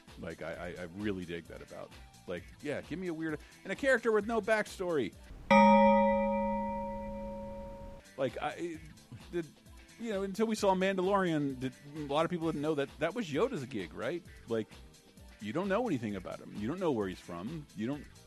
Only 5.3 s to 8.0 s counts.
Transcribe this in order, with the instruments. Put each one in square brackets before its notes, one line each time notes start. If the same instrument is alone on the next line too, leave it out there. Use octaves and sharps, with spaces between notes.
[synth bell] G#3 C#5 A#5 B6 D7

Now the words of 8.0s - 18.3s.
Like I did. You know, until we saw Mandalorian, did, a lot of people didn't know that that was Yoda's gig, right? Like, you don't know anything about him. You don't know where he's from. You don't